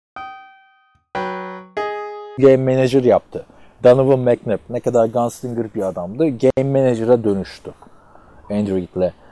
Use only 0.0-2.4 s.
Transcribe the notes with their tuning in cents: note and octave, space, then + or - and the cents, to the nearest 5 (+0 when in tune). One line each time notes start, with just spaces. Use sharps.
G5 -25 D#6 +5
F#3 +0 B4 -10 G5 +0
G#4 +0 D#5 +10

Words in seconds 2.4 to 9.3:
Game Manager yaptı. Donovan McNabb ne kadar gunslinger bir adamdı. Game Manager'a dönüştü. Andrew Reid'le.